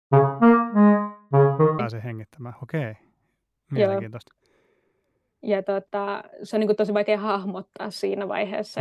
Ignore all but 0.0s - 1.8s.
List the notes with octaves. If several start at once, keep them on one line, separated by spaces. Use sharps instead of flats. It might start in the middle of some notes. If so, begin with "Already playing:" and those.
C#3
A#3
G#3
C#3
D#3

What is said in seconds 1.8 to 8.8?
pääse hengittämään. Okei, mielenkiintoista. Joo. Ja tota, se on niin kuin tosi vaikea hahmottaa siinä vaiheessa,